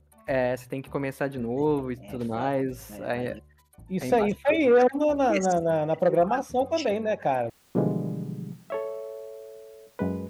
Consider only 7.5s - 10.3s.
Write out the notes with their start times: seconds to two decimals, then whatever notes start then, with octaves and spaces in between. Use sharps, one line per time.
7.75 B2 D3 E3 F3 G3 G#3
8.70 A4 C#5 E5
9.99 F#2 G#3 B4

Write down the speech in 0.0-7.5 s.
é, você tem que começar de novo e tudo foda, mais. é, Aí- é. Isso Aí foi erro na, na, na, na programação também, né, cara?